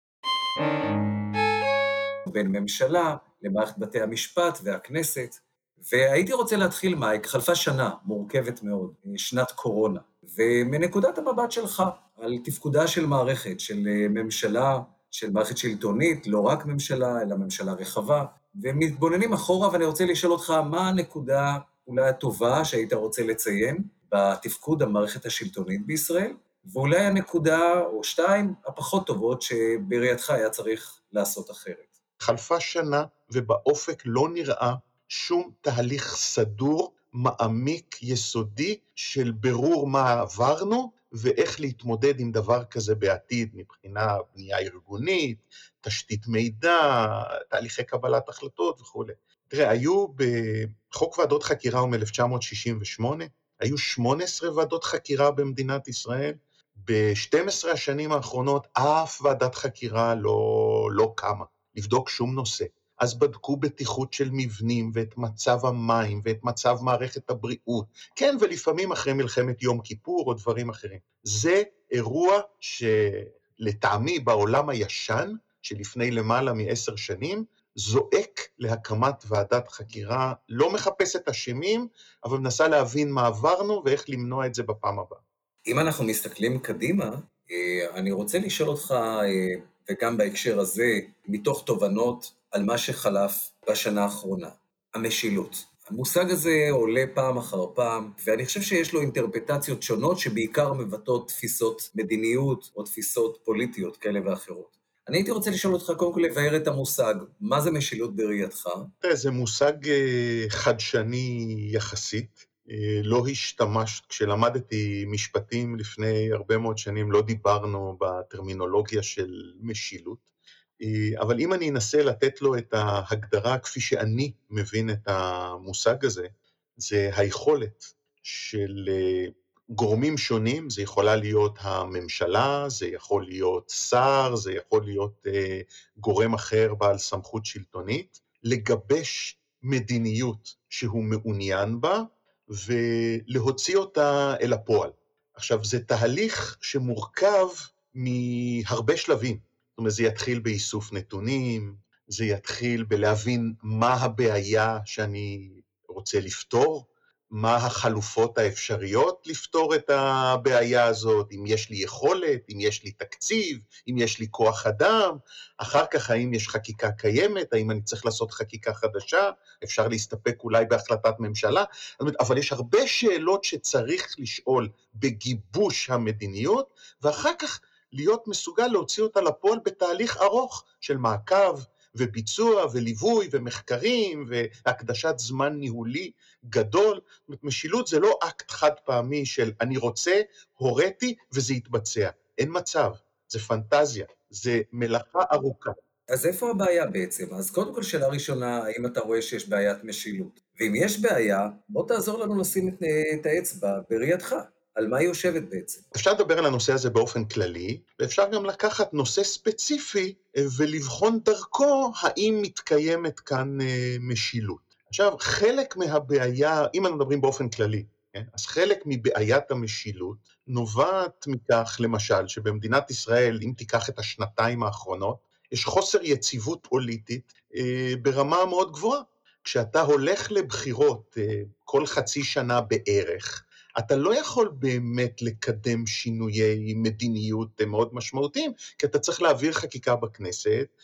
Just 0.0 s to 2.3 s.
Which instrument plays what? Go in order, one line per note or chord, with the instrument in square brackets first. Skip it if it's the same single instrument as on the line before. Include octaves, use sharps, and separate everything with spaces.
[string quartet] C6
D3 D#3 C#4 D4
G#2
A4 G#5
C#5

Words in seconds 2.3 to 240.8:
בין ממשלה למערכת בתי המשפט והכנסת. והייתי רוצה להתחיל, מייק, חלפה שנה מורכבת מאוד, שנת קורונה, ומנקודת המבט שלך על תפקודה של מערכת, של ממשלה, של מערכת שלטונית, לא רק ממשלה, אלא ממשלה רחבה, ומתבוננים אחורה, ואני רוצה לשאול אותך, מה הנקודה אולי הטובה שהיית רוצה לציין בתפקוד המערכת השלטונית בישראל, ואולי הנקודה, או שתיים, הפחות טובות שבראייתך היה צריך לעשות אחרת. חלפה שנה ובאופק לא נראה שום תהליך סדור, מעמיק, יסודי, של ברור מה עברנו ואיך להתמודד עם דבר כזה בעתיד מבחינה בנייה ארגונית, תשתית מידע, תהליכי קבלת החלטות וכולי. תראה, היו בחוק ועדות חקירה הוא מ-1968, היו 18 ועדות חקירה במדינת ישראל, ב-12 השנים האחרונות אף ועדת חקירה לא, לא קמה לבדוק שום נושא. אז בדקו בטיחות של מבנים ואת מצב המים ואת מצב מערכת הבריאות. כן, ולפעמים אחרי מלחמת יום כיפור או דברים אחרים. זה אירוע שלטעמי בעולם הישן, שלפני למעלה מעשר שנים, זועק להקמת ועדת חקירה, לא מחפשת אשמים, אבל מנסה להבין מה עברנו ואיך למנוע את זה בפעם הבאה. אם אנחנו מסתכלים קדימה, אה, אני רוצה לשאול אותך, אה, וגם בהקשר הזה, מתוך תובנות על מה שחלף בשנה האחרונה, המשילות. המושג הזה עולה פעם אחר פעם, ואני חושב שיש לו אינטרפטציות שונות שבעיקר מבטאות תפיסות מדיניות או תפיסות פוליטיות כאלה ואחרות. אני הייתי רוצה לשאול אותך קודם כל לבאר את המושג, מה זה משילות בראייתך? זה מושג אה, חדשני יחסית. אה, לא השתמשת, כשלמדתי משפטים לפני הרבה מאוד שנים לא דיברנו בטרמינולוגיה של משילות, אה, אבל אם אני אנסה לתת לו את ההגדרה כפי שאני מבין את המושג הזה, זה היכולת של אה, גורמים שונים, זה יכולה להיות הממשלה, זה יכול להיות שר, זה יכול להיות גורם אחר בעל סמכות שלטונית, לגבש מדיניות שהוא מעוניין בה, ולהוציא אותה אל הפועל. עכשיו, זה תהליך שמורכב מהרבה שלבים. זאת אומרת, זה יתחיל באיסוף נתונים, זה יתחיל בלהבין מה הבעיה שאני רוצה לפתור, מה החלופות האפשריות לפתור את הבעיה הזאת, אם יש לי יכולת, אם יש לי תקציב, אם יש לי כוח אדם, אחר כך האם יש חקיקה קיימת, האם אני צריך לעשות חקיקה חדשה, אפשר להסתפק אולי בהחלטת ממשלה, אבל יש הרבה שאלות שצריך לשאול בגיבוש המדיניות, ואחר כך להיות מסוגל להוציא אותה לפועל בתהליך ארוך של מעקב, וביצוע וליווי ומחקרים והקדשת זמן ניהולי גדול. משילות זה לא אקט חד פעמי של אני רוצה, הוריתי וזה יתבצע. אין מצב, זה פנטזיה, זה מלאכה ארוכה. אז איפה הבעיה בעצם? אז קודם כל שאלה ראשונה, האם אתה רואה שיש בעיית משילות? ואם יש בעיה, בוא תעזור לנו לשים את האצבע בראייתך. על מה היא יושבת בעצם? אפשר לדבר על הנושא הזה באופן כללי, ואפשר גם לקחת נושא ספציפי אה, ולבחון דרכו האם מתקיימת כאן אה, משילות. עכשיו, חלק מהבעיה, אם אנחנו מדברים באופן כללי, כן? אז חלק מבעיית המשילות נובעת מכך, למשל, שבמדינת ישראל, אם תיקח את השנתיים האחרונות, יש חוסר יציבות פוליטית אה, ברמה מאוד גבוהה. כשאתה הולך לבחירות אה, כל חצי שנה בערך, אתה לא יכול באמת לקדם שינויי מדיניות מאוד משמעותיים, כי אתה צריך להעביר חקיקה בכנסת,